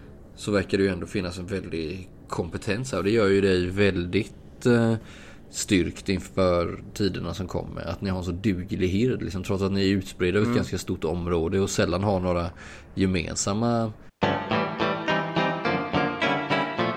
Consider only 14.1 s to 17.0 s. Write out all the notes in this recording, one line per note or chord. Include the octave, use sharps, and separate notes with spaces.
G2 D3 F3 A3 C#4
A2 E3 G3
A2 E3 G3
E3 G3 C4 D#4
E3 G3 C4 D#4
F#2 D3 F3 A#3
F#2 D3 F3 A#3
D3 G3 A#3 C#4 E4
D3 G3 A#3 C#4 E4
A#2 F3 A3